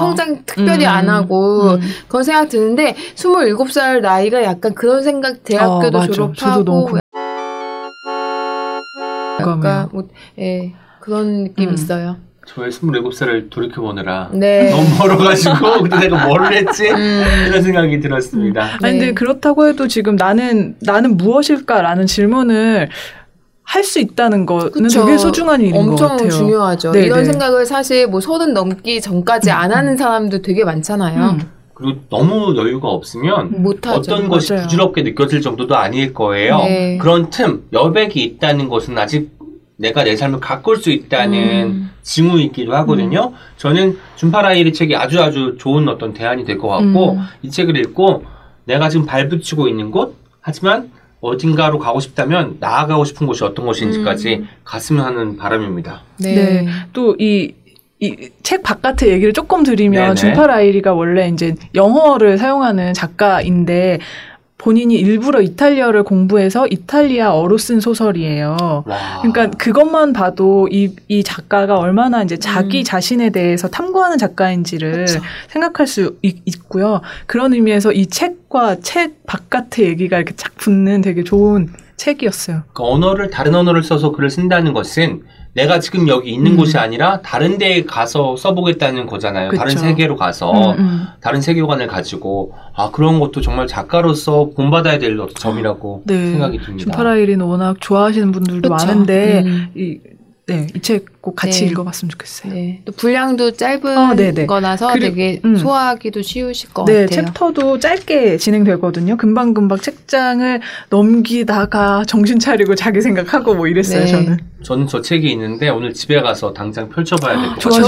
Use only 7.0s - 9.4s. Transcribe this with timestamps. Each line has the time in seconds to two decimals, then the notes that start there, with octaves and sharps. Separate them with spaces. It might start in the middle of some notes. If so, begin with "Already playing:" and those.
7.14 C#4 F#4 A4 B5
7.37 D6
7.60 C#6
7.83 F6
8.05 C#4 F#4 A4
8.96 C#4 F#4 A4